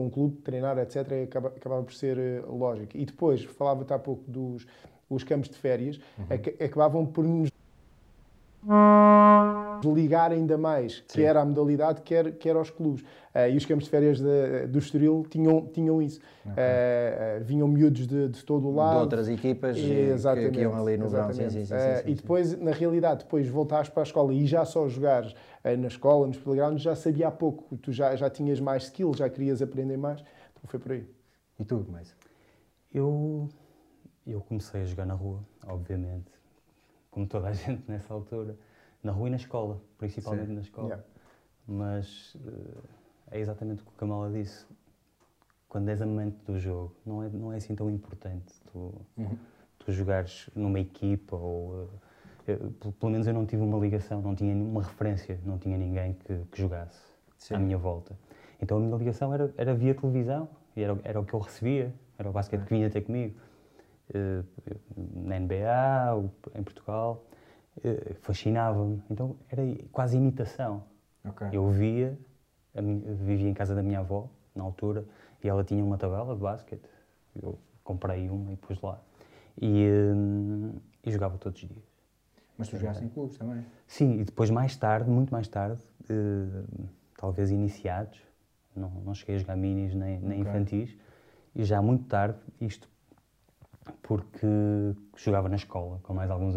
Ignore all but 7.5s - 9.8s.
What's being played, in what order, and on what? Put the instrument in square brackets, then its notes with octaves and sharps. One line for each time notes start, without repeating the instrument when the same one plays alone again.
[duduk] G#3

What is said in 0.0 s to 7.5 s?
um clube, treinar, etc., acaba, acabava por ser uh, lógico. E depois, falava-te há pouco dos os campos de férias, uhum. acabavam por nos